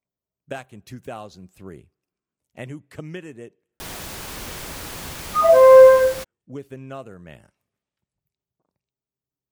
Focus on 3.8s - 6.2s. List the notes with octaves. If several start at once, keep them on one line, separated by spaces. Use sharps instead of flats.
D#6
E5
C5